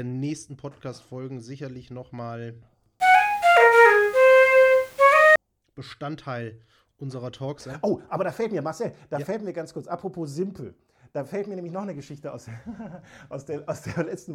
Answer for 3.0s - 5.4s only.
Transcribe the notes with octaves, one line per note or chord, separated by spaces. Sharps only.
F#5
G#5
F5
A#4
A#4
G#4
C5
C#5
D#5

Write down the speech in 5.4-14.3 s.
Bestandteil unserer Talks sein. Oh, aber da fällt mir, Marcel, da ja. fällt mir ganz kurz, apropos simpel. Da fällt mir nämlich noch eine Geschichte aus, aus, der, aus der letzten